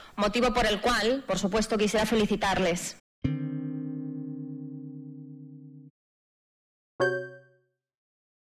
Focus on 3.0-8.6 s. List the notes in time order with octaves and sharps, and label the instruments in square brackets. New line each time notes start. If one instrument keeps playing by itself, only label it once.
[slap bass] D3 D#3 C4
[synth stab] C3 F#4 C#5 G6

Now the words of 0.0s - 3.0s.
motivo por el cual, por supuesto, quisiera felicitarles.